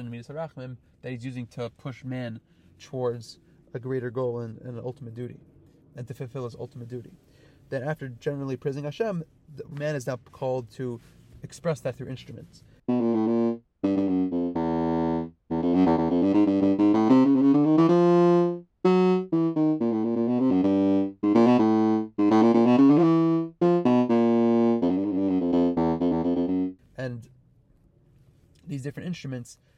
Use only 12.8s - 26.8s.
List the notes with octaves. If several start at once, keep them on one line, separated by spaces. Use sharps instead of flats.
B2
A#2
A2
A#2
G2
G2
F#2
F2
E2
E2
F2
F#2
E2
E2
F2
G2
G#2
G2
G2
G#2
A2
C3
C#3
C3
C#3
D3
D#3
E3
F3
F#3
E3
D#3
A#2
A2
A#2
A#2
B2
C3
F#2
G2
G#2
A#2
B2
A2
G#2
A2
A#2
A#2
B2
C#3
D3
F3
E3
F3
B2
A#2
F2
F#2
G2
G#2
F#2
G2
F#2
F2
F2
E2
F2
E2
F2
F2
F#2